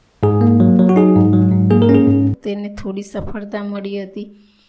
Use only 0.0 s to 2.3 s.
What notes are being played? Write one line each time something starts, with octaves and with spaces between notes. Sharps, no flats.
G#2 G#4
A#3
F#3
F#3
F#4
D#4 G#4
G#2
F#3
G#2
A#3 G#4
A#4
C#4
G#4
G#2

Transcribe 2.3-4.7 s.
તેને થોડી સફળતા મળી હતી.